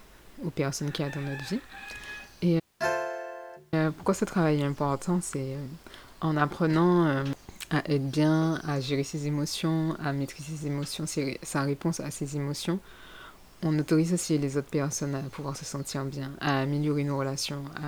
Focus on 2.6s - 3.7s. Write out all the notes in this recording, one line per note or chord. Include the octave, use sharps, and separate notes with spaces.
E4 F4 A4 C5